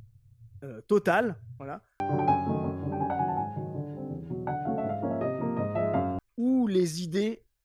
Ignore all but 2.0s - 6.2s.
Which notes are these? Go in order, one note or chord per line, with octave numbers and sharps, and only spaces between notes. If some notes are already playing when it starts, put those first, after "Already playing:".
Already playing: G2 G5
D3 F#3
G5
F#2 G#5
D#3 F#3 A3
F#2
D3 G3
G5
F#2 G#5
F#5
D#3 F#3 G#5
A5
G#2 G#5
D#3 F#3
D3
G3 C4
E2
B2 F#3
D3 F#5
F#3 A3 C#4 F5
E5
G#2
F5
F3 A#3 C#4
E5
C3 D#5
F3 A#3
G#2 D#5
F3 G#3 E5
F#2 F5